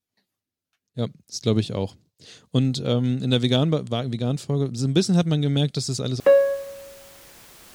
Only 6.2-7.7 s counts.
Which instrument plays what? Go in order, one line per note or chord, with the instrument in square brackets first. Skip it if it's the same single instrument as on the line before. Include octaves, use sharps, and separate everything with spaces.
[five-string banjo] C#5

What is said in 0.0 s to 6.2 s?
Ja, das glaube ich auch. Und ähm, in der Vegan-Folge, Vegan so ein bisschen hat man gemerkt, dass das alles